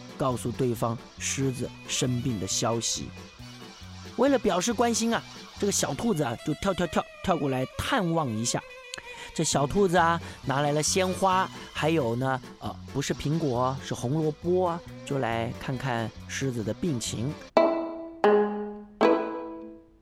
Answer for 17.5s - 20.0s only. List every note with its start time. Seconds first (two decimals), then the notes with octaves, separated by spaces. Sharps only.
17.57 E4
18.24 G#3
19.01 A3 E4 B4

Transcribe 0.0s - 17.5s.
告诉对方狮子生病的消息。为了表示关心啊，这个小兔子啊就跳跳跳跳过来探望一下。这小兔子啊拿来了鲜花，还有呢，呃，不是苹果，是红萝卜啊，就来看看狮子的病情。